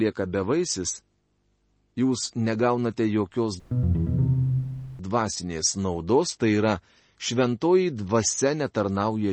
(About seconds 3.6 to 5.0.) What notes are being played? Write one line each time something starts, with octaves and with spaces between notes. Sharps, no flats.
B2
F2
E2
B2
C3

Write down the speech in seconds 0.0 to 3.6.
lieka bevaisis, jūs negaunate jokios